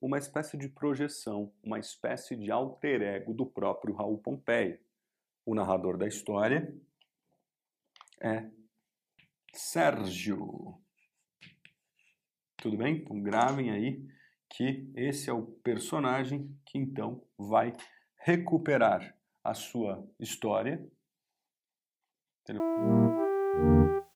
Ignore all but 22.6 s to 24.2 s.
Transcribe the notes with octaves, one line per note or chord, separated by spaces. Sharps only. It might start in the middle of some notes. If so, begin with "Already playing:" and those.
Already playing: E4
A#2 G3 A#3
G4
E2 D3 A#3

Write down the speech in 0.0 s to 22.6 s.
Uma espécie de projeção, uma espécie de alter ego do próprio Raul Pompeia. O narrador da história é Sérgio. Tudo bem? Então gravem aí que esse é o personagem que então vai recuperar a sua história. Ele